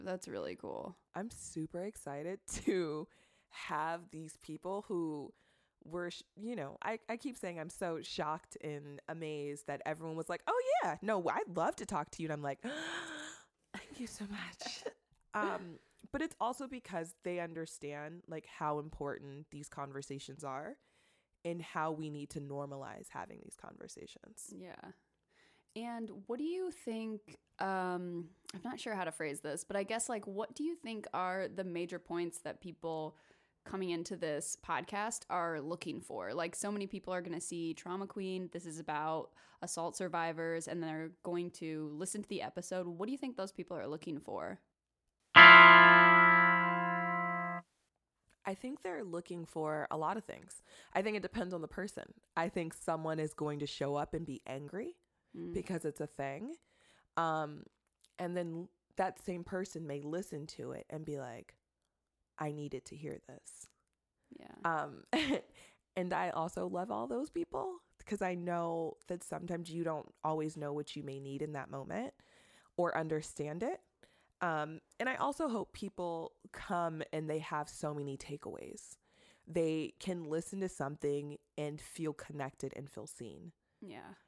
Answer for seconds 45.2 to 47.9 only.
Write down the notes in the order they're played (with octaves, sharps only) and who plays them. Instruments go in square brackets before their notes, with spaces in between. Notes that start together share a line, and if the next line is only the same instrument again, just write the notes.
[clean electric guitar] F3 E4 F4